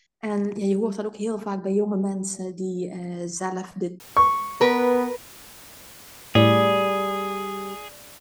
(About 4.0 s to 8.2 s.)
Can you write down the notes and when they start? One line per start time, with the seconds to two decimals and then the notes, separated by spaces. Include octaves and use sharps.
4.17 C#6
4.61 B3 A#4 B4
6.35 A2 G3 G#4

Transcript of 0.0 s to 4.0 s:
En ja, je hoort dat ook heel vaak bij jonge mensen die uh, zelf dit